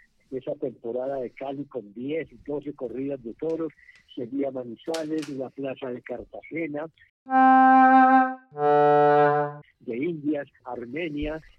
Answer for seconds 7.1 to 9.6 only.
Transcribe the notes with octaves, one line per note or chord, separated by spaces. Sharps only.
C4
D3